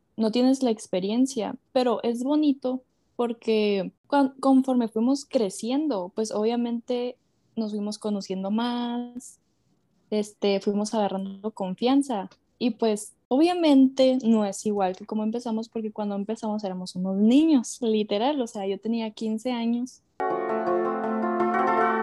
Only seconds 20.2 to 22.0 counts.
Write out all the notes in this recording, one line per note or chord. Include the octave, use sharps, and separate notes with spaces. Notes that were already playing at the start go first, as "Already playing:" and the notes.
Already playing: A3 C#4 F#4
F3
A3
F3
C4
A3
F4
A3 F4
F#4
C4
F4 A4
A3 F#4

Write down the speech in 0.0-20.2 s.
no tienes la experiencia, pero es bonito porque conforme fuimos creciendo, pues obviamente nos fuimos conociendo más, este, fuimos agarrando confianza y pues obviamente no es igual que como empezamos porque cuando empezamos éramos unos niños, literal, o sea, yo tenía 15 años